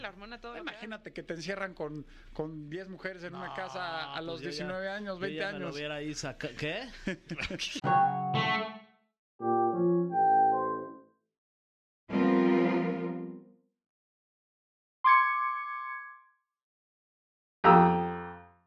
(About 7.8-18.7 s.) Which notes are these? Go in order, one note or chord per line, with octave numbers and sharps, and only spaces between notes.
C#3 F#3 C#5 G5
F#5
A3
A#2 G4
F3 C#4
A1 G5
C5
F3 G3 B3 C4 F4 A#4
C6 D6 G#6 C#7
F2 G4 A#5 D#6 E6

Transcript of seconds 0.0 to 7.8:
la hormona todo. Imagínate que te encierran con, con 10 mujeres en una No, casa a pues los yo ya- 19 años, yo 20 ya me lo años. hubiera ahí saca- ¿Qué?